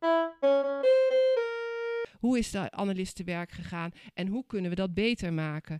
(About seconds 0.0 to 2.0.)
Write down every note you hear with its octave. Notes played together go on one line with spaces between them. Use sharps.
E4
C#4
C#4
C5
C5
A#4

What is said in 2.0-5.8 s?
Hoe is de analistenwerk gegaan? En hoe kunnen we dat beter maken?